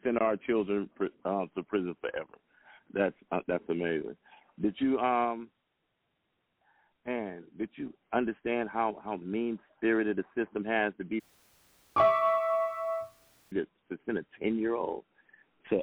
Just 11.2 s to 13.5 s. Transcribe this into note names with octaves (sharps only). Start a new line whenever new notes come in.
E5 C#6 D6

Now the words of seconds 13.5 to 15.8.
to, to send a ten year old to